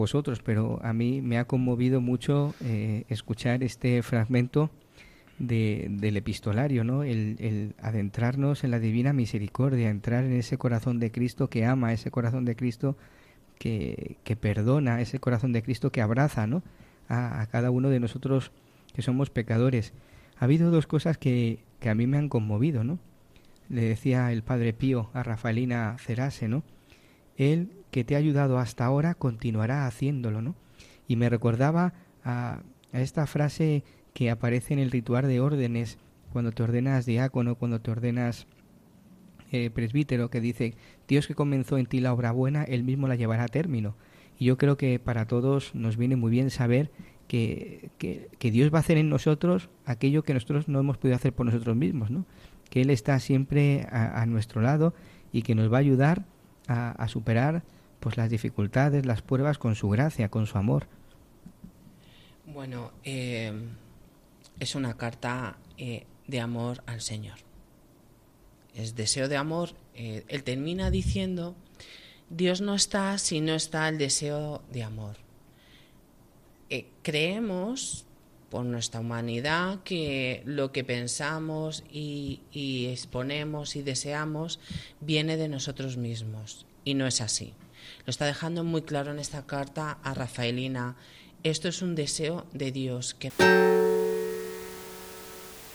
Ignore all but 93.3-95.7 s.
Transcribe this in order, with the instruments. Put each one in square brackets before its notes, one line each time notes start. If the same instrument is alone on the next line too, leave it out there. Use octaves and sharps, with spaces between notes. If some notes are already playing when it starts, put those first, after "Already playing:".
[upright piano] F#3 [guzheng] A4 G5 A#5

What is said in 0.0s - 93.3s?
vosotros, pero a mí me ha conmovido mucho eh, escuchar este fragmento del epistolario, ¿no? El, adentrarnos en la divina misericordia, entrar en ese corazón de Cristo que ama, ese corazón de Cristo que, que perdona, ese corazón de Cristo que abraza, ¿no? A, cada uno de nosotros que somos pecadores. Ha habido dos cosas que, que a mí me han conmovido, ¿no? Le decía el Padre Pío a Rafaelina Cerase, ¿no? Él que te ha ayudado hasta ahora continuará haciéndolo, ¿no? Y me recordaba a esta frase que aparece en el ritual de órdenes, cuando te ordenas diácono, cuando te ordenas eh, presbítero, que dice, Dios que comenzó en ti la obra buena, Él mismo la llevará a término. Y yo creo que para todos nos viene muy bien saber que, que, Dios va a hacer en nosotros aquello que nosotros no hemos podido hacer por nosotros mismos, ¿no? Que Él está siempre a, nuestro lado y que nos va a ayudar a, superar pues las dificultades, las pruebas con su gracia, con su amor. Bueno, eh, es una carta eh, de amor al Señor. Es deseo de amor. Eh, él termina diciendo, Dios no está si no está el deseo de amor. Eh, creemos por nuestra humanidad que lo que pensamos y, y exponemos y deseamos viene de nosotros mismos. Y no es así. Lo está dejando muy claro en esta carta a Rafaelina esto es un deseo de Dios que